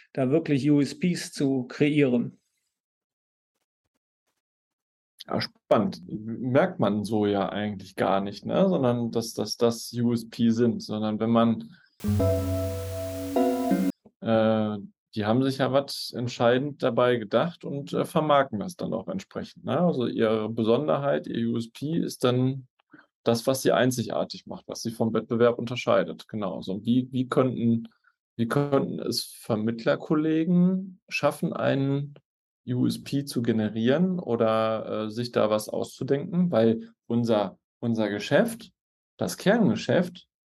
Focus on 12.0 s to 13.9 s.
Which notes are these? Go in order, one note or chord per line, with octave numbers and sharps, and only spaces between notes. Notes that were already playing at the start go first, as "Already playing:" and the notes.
G2 G#3
F#2 C#4 B4 E5
B3 C4 F#4 B4 E5 F5
F#3 G3 C#4 E4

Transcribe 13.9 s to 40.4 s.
äh, die haben sich ja was entscheidend dabei gedacht und äh, vermarkten das dann auch entsprechend. Ne? Also ihre Besonderheit, ihr USP ist dann das, was sie einzigartig macht, was sie vom Wettbewerb unterscheidet. Genau. So, wie, wie könnten, wie könnten es Vermittlerkollegen schaffen, einen USP zu generieren oder äh, sich da was auszudenken? Weil unser, unser Geschäft, das Kerngeschäft,